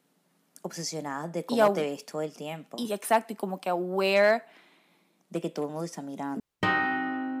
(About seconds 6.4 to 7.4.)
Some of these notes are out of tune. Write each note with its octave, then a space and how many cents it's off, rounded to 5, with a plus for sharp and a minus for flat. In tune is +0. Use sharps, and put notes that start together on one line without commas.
C4 +0 D#4 +0 F#4 +0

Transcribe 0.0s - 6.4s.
obsesionadas de cómo te ves todo el tiempo. Y exacto, y como que aware de que todo el mundo está mirando.